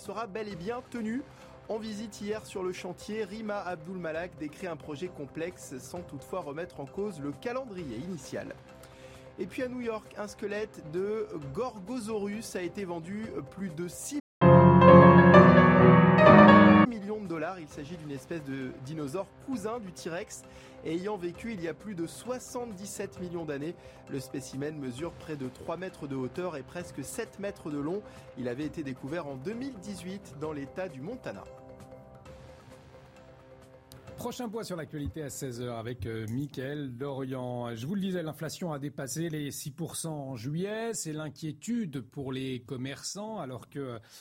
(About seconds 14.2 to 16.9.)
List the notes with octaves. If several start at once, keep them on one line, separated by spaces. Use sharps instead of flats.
F#2 C#3 F3 C5
C5
F#2 C#3 F3 C#5
C#5
C#5
E2 B2 F#3 D5
C#5
E2 B2 F#3
D#5
G#2 D#3 F#3 D5
D5
C#5